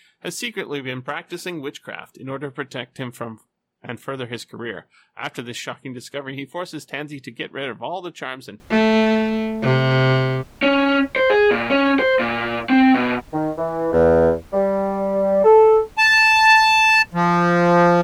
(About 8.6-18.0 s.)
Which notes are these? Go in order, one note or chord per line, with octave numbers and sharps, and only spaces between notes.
A3
C3
C#4
C5
G#4
A#2
C#4
C5
A#2
C4
B2
D#3
E3
E2
G3
A4
A5
F3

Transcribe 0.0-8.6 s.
has secretly been practicing witchcraft in order to protect him from and further his career. After this shocking discovery, he forces Tansy to get rid of all the charms and